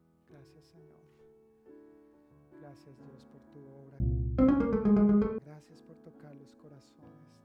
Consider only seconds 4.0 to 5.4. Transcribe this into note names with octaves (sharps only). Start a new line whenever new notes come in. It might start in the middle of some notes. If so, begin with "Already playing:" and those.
Already playing: C2 A#2
C4
C#4
A#3
A3
G#3
G#3
G#3
A3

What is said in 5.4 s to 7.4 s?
Gracias por tocar los corazones,